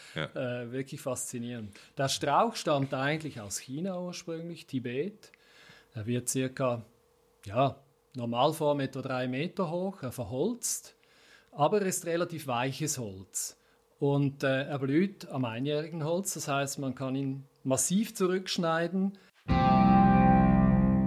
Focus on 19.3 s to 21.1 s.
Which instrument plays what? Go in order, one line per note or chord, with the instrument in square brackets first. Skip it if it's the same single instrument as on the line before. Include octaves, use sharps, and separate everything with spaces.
[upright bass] F#1 F3 [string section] C2 [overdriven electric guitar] C3 [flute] G5